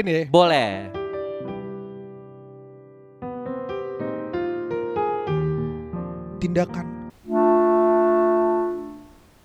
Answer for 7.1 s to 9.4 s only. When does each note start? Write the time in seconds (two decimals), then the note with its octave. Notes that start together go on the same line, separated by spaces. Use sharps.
7.25 A3 D4 F4